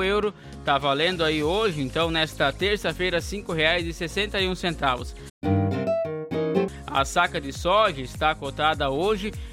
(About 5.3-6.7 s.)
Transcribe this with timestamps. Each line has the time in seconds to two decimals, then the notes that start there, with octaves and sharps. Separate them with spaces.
5.43 G2 D#3 D4
5.71 C3 G3 C4 A#4 F5
5.87 E5
6.05 D#3
6.31 E3 C#4 D#4 A#4 D#5
6.55 F#3 A3 E4 G4 C5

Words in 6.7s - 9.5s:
A saca de soja está cotada hoje